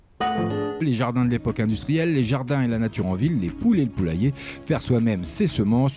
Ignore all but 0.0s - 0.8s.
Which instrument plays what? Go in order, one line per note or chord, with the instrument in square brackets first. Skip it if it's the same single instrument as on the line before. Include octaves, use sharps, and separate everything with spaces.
[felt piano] A3 D#6 A#6 [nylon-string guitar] B4 F#5
[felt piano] F3 A3
[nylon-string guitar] D4 [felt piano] G#4